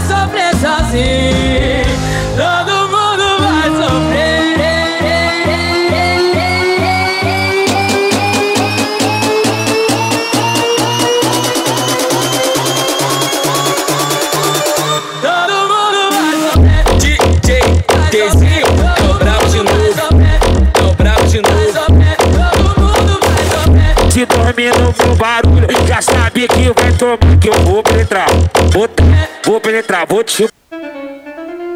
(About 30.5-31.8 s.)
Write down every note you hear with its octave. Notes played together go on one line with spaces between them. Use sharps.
E4
D4
C#4
D4
E4
F4
F4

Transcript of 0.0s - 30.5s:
sofrer sozinho, penetrar, vou te